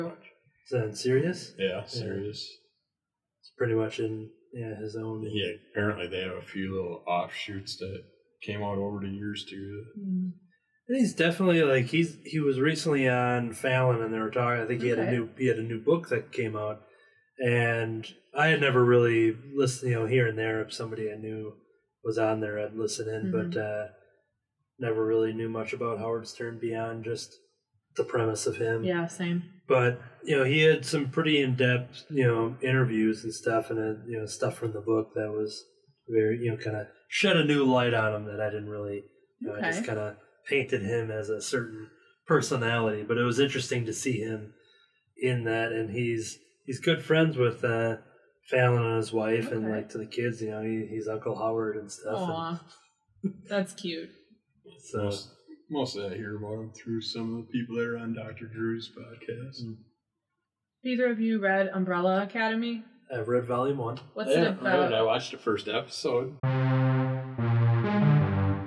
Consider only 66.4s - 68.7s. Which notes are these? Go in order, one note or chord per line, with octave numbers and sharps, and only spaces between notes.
C3
A#2
G#3
D3
G2